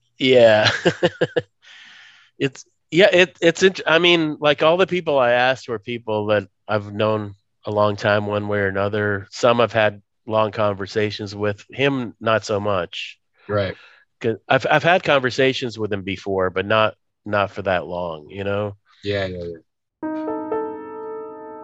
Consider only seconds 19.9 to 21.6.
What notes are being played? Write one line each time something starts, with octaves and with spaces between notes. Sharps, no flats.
D#4
A4
A4